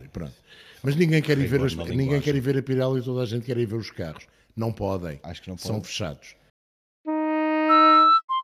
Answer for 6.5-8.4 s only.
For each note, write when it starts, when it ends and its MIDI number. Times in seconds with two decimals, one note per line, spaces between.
7.07 8.07 63
7.69 8.17 88
8.29 8.39 84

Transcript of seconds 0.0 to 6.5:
Tauri. Pronto. Mas ninguém quer ir ver, as, ninguém quer ir ver a Pirelli e toda a gente quer ir ver os carros. Não podem. Acho que não São pode. fechados.